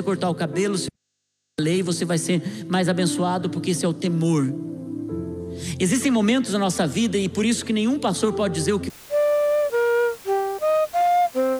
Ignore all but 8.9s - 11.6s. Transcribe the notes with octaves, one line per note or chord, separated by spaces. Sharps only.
D5
A#4
G4
D#5
F5
C4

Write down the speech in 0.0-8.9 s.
cortar o cabelo, se a lei, você vai ser mais abençoado, porque esse é o temor. Existem momentos na nossa vida, e por isso que nenhum pastor pode dizer o que